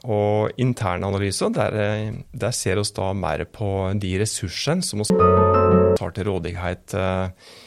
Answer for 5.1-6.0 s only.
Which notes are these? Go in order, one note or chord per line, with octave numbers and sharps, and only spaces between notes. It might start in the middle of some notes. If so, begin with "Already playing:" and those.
Already playing: F#3 A3 C4
F#2 D#6
A3
C4 E6
F#3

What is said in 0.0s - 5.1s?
Og interne analyser, der, eh, der ser vi da mer på de ressursene som vi